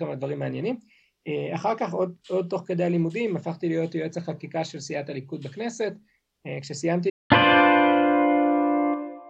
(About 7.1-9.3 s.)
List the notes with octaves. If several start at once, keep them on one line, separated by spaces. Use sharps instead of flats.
D4 F4 B4 C5 D5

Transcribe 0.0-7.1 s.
כמה דברים מעניינים. אחר כך, עוד, עוד תוך כדי הלימודים, הפכתי להיות יועץ החקיקה של סיעת הליכוד בכנסת. כשסיימתי